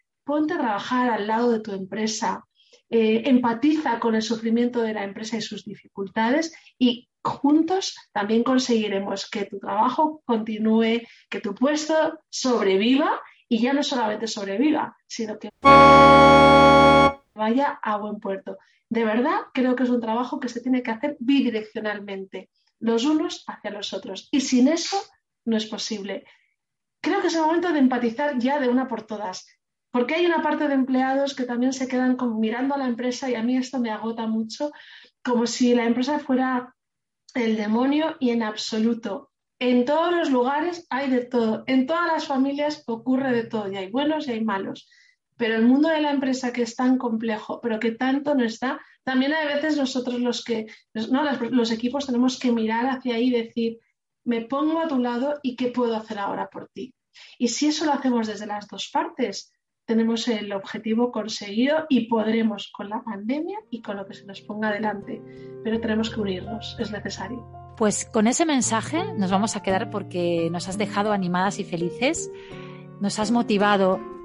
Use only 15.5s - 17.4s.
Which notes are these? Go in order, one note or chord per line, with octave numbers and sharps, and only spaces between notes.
D#2 C#4 C#6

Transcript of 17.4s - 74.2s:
vaya a buen puerto. De verdad, creo que es un trabajo que se tiene que hacer bidireccionalmente, los unos hacia los otros. Y sin eso no es posible. Creo que es el momento de empatizar ya de una por todas, porque hay una parte de empleados que también se quedan mirando a la empresa y a mí esto me agota mucho, como si la empresa fuera el demonio y en absoluto. En todos los lugares hay de todo, en todas las familias ocurre de todo, y hay buenos y hay malos. Pero el mundo de la empresa que es tan complejo, pero que tanto no está, también hay veces nosotros los que, ¿no? los, equipos tenemos que mirar hacia ahí y decir, me pongo a tu lado y qué puedo hacer ahora por ti. Y si eso lo hacemos desde las dos partes, tenemos el objetivo conseguido y podremos con la pandemia y con lo que se nos ponga adelante. Pero tenemos que unirnos, es necesario. Pues con ese mensaje nos vamos a quedar porque nos has dejado animadas y felices, nos has motivado